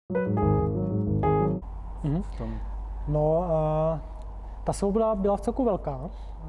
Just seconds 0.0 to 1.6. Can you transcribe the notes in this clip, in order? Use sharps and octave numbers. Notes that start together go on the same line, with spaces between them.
F#3
B4
G#2
G#4
G#1
G#1
F#3
G#2
G#1
G#1 G#4
F#3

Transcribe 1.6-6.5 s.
mm-hmm. v tom? No, uh, ta svoboda byla v celku velká.